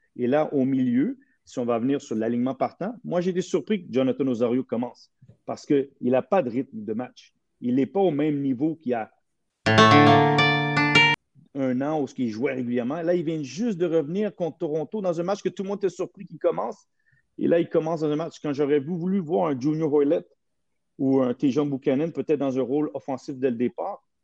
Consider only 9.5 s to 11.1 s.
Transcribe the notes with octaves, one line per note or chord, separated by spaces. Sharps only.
A2
A3
D3
A#3
D5
D4
A#4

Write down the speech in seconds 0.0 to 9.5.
Et là, au milieu, si on va venir sur l'alignement partant, moi, j'ai été surpris que Jonathan Osorio commence parce qu'il n'a pas de rythme de match. Il n'est pas au même niveau qu'il y a